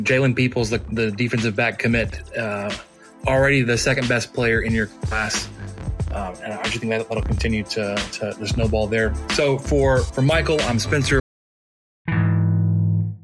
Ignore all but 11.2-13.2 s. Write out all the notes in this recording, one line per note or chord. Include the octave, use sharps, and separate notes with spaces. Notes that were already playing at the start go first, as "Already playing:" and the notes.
G#2 E3